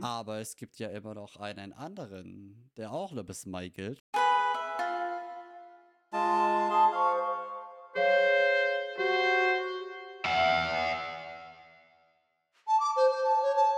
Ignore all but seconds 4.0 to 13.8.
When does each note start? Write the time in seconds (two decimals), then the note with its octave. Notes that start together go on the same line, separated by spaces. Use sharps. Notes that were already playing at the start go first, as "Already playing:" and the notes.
4.14 G#4 B4 B5
4.54 E5
4.79 F4
6.13 G#3 F4 A5
6.52 C6
6.70 G#4 A5 C6
6.92 C5 F5 C#6
7.95 G#4 C5 C#5 F5
8.98 F#4 G4 C5
10.25 E5 F#5
12.67 A5
12.79 D6
12.96 C5
13.11 C5
13.24 A5
13.42 C#5
13.56 A5